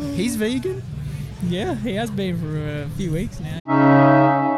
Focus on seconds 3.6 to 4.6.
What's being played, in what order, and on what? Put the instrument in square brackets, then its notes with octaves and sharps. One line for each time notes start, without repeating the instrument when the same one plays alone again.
[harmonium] C#3 C#4 D#4 E5